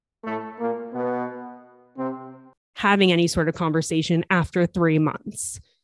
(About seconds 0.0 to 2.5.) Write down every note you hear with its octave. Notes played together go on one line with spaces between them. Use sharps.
A2 A3
A#2 A#3
B2 B3
C3 C4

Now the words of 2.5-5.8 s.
having any sort of conversation after three months.